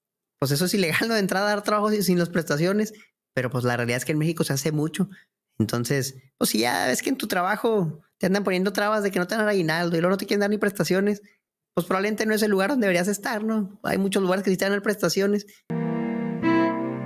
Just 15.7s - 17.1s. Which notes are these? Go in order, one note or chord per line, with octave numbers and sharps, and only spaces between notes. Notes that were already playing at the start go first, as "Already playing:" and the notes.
Already playing: E3 G3 A#3
C3 G3 A#3 C4 E4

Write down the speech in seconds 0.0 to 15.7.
pues eso es ilegal, ¿no? De entrada a dar trabajo sin, sin las prestaciones, pero pues la realidad es que en México se hace mucho. Entonces, pues si ya ves que en tu trabajo te andan poniendo trabas de que no te dan aguinaldo y luego no te quieren dar ni prestaciones, pues probablemente no es el lugar donde deberías estar, ¿no? Hay muchos lugares que sí te dan prestaciones.